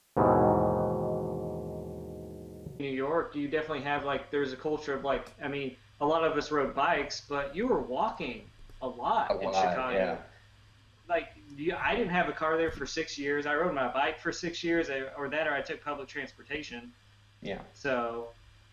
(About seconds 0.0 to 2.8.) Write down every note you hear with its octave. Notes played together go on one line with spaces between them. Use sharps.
D#2 G#2 B2 D#3 E3